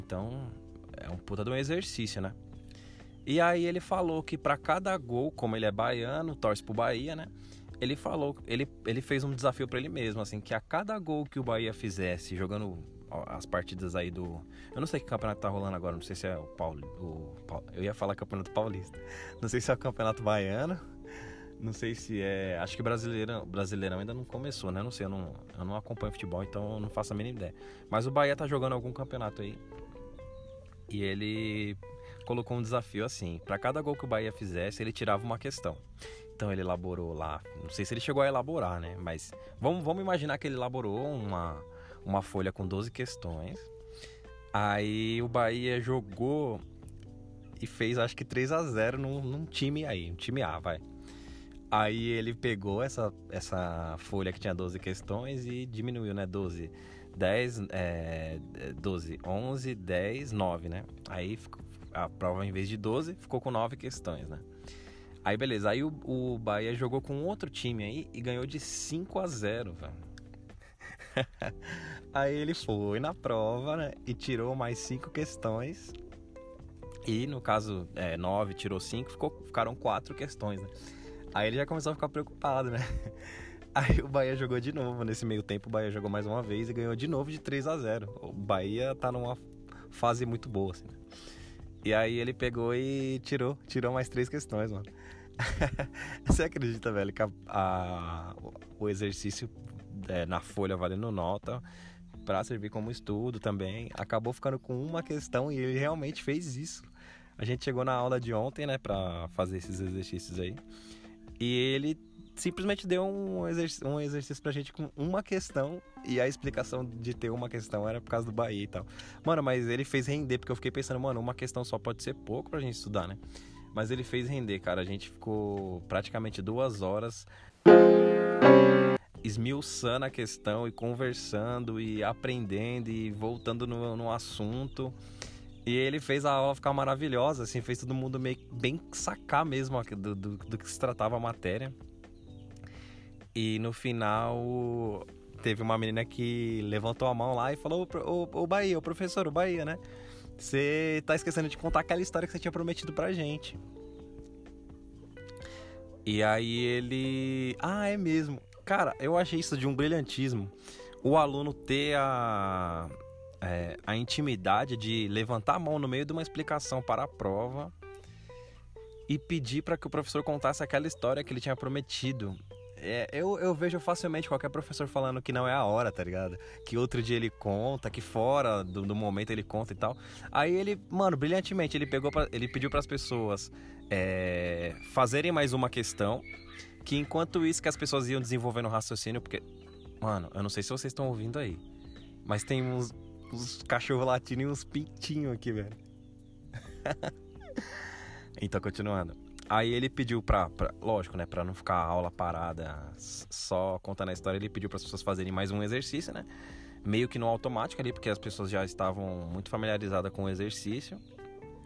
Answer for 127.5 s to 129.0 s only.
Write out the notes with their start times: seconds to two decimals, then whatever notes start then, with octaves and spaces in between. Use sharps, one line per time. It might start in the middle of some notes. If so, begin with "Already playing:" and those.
127.66 F3 G#3 C4 F4
128.42 C3 G3 C#4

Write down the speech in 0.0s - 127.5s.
Então, é um puta de um exercício, né? E aí ele falou que para cada gol, como ele é baiano, torce pro Bahia, né? Ele falou, ele, ele fez um desafio para ele mesmo, assim, que a cada gol que o Bahia fizesse, jogando as partidas aí do. Eu não sei que campeonato tá rolando agora, não sei se é o Paulo. O, eu ia falar campeonato paulista. Não sei se é o campeonato baiano. Não sei se é. Acho que brasileirão, brasileirão ainda não começou, né? Não sei, eu não, eu não acompanho futebol, então eu não faço a mínima ideia. Mas o Bahia tá jogando algum campeonato aí. E ele colocou um desafio assim: para cada gol que o Bahia fizesse, ele tirava uma questão. Então ele elaborou lá, não sei se ele chegou a elaborar, né? Mas vamos, vamos imaginar que ele elaborou uma, uma folha com 12 questões. Aí o Bahia jogou e fez acho que 3 a 0 num, num time aí, um time A, vai. Aí ele pegou essa, essa folha que tinha 12 questões e diminuiu, né? 12 10, é, 12, 11, 10, 9, né? Aí a prova, em vez de 12, ficou com 9 questões, né? Aí beleza, aí o, o Bahia jogou com outro time aí e ganhou de 5 a 0, velho. aí ele foi na prova, né? E tirou mais 5 questões. E no caso, é, 9 tirou 5, ficou, ficaram 4 questões, né? Aí ele já começou a ficar preocupado, né? Aí o Bahia jogou de novo. Nesse meio tempo, o Bahia jogou mais uma vez e ganhou de novo de 3 a 0 O Bahia tá numa fase muito boa, assim, né? E aí ele pegou e tirou, tirou mais três questões, mano. Você acredita, velho, que a, a, o exercício é, na folha valendo nota para servir como estudo também acabou ficando com uma questão e ele realmente fez isso. A gente chegou na aula de ontem, né, para fazer esses exercícios aí. E ele simplesmente deu um, exercício, um exercício pra gente com uma questão e a explicação de ter uma questão era por causa do Bahia e tal. Mano, mas ele fez render, porque eu fiquei pensando, mano, uma questão só pode ser pouco pra gente estudar, né? Mas ele fez render, cara. A gente ficou praticamente duas horas